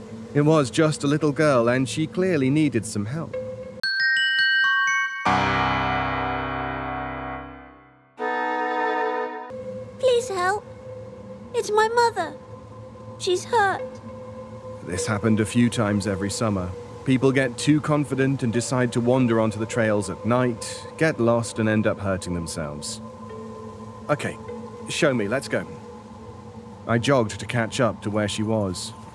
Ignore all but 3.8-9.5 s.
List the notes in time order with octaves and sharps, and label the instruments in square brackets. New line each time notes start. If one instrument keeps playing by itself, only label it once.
[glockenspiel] G6
A#6
F#7
G6
C#6
C#7
[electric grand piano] C2 G2 F#5 G#5 A#5 D6
[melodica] B3 [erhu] D#4 [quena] A4